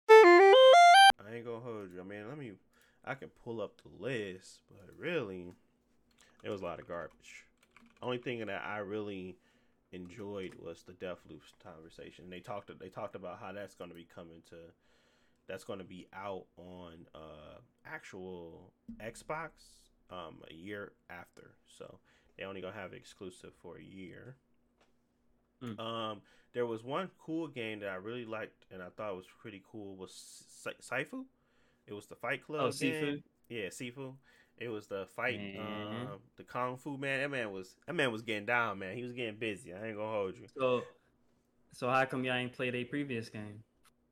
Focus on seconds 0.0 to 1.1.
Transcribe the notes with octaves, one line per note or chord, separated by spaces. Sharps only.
A4
F4
G4
C5
F5
G5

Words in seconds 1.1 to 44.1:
I ain't gonna hold you. I mean, let me. I can pull up the list, but really, it was a lot of garbage. Only thing that I really enjoyed was the Deathloop conversation. They talked. They talked about how that's going to be coming to. That's going to be out on uh actual Xbox um a year after. So they only gonna have exclusive for a year. Mm. Um, there was one cool game that I really liked and I thought was pretty cool was Sifu. It was the Fight Club. Oh, game. Yeah, Sifu. It was the fight, Mhm. um, the kung fu man. That man was that man was getting down, man. He was getting busy. I ain't gonna hold you. So, so how come y'all ain't played a previous game?